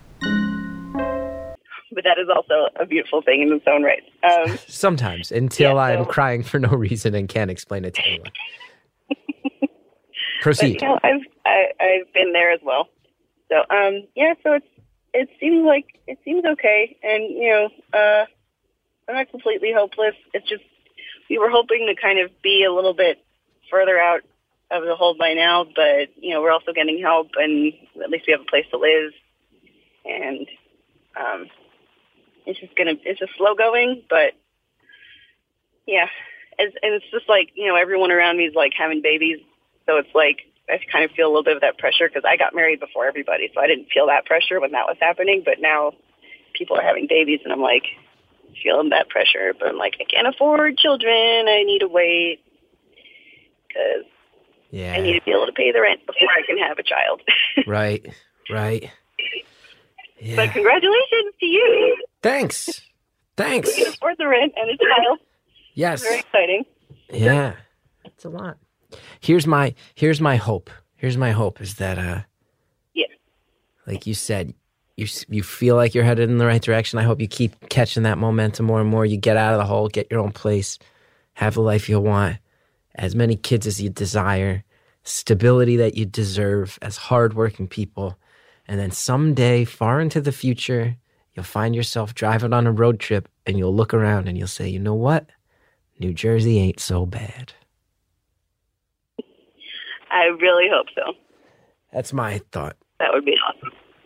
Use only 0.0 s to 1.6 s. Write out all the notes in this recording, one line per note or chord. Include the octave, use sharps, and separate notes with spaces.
G#2 F3 C#4 C6 F#6 A#6
D#2 C#4 C5 E5 A#6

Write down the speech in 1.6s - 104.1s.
But that is also a beautiful thing in its own right. Um, Sometimes, until Yeah, I'm so- crying for no reason and can't explain it to anyone. but Proceed. you know, I've I, I've been there as well. So um, yeah, so it's it seems like it seems okay, and you know, uh, I'm not completely hopeless. It's just we were hoping to kind of be a little bit further out of the hole by now, but you know, we're also getting help, and at least we have a place to live, and um, it's just gonna it's just slow going, but yeah, it's, and it's just like you know, everyone around me is like having babies, so it's like I kind of feel a little bit of that pressure because I got married before everybody, so I didn't feel that pressure when that was happening. But now people are having babies, and I'm like feeling that pressure. But I'm like, I can't afford children. I need to wait because Yeah. I need to be able to pay the rent before I can have a child. Right. Right. but congratulations to you. Thanks. Thanks. You can afford the rent and a child. Yes. Very exciting. Yeah. It's a lot. Here's my here's my hope. Here's my hope is that uh Yeah. like you said you you feel like you're headed in the right direction. I hope you keep catching that momentum more and more. You get out of the hole, get your own place, have the life you want, as many kids as you desire, stability that you deserve as hardworking people. And then someday, far into the future, you'll find yourself driving on a road trip and you'll look around and you'll say, you know what? New Jersey ain't so bad. I really hope so. That's my thought. That would be awesome.